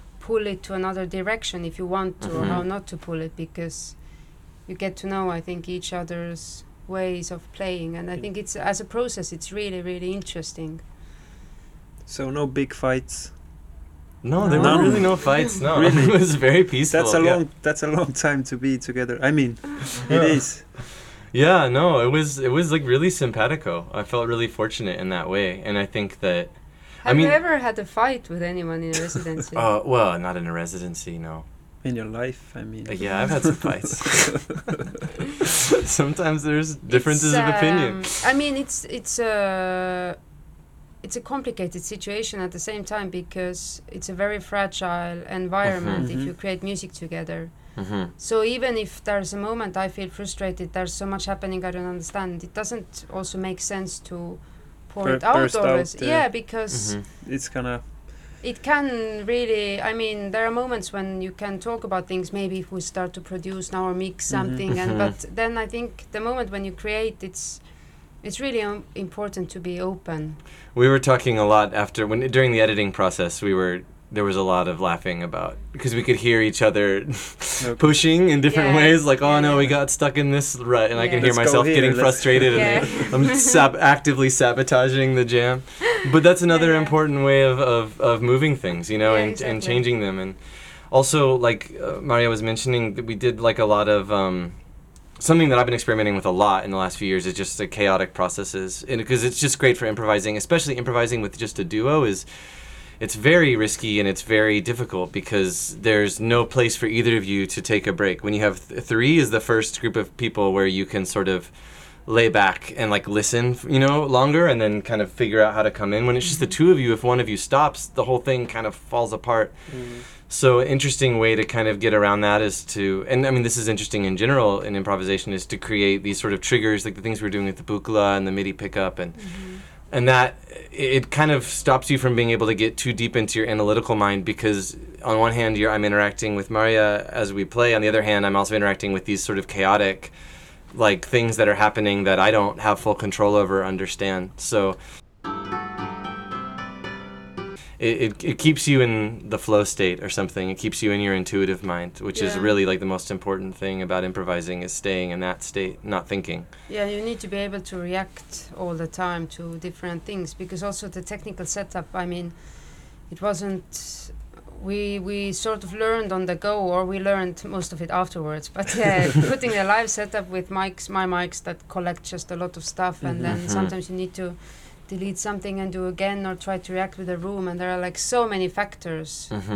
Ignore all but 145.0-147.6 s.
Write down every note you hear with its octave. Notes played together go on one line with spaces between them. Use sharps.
G2 F#3 A3 E4 G4
B4
F#4 A4
G2 F#3 A3 G4 B4
E5 G5
C3 G3 C5 E5
B4 D5
C3 G3 B4 D5
G3 G4 B4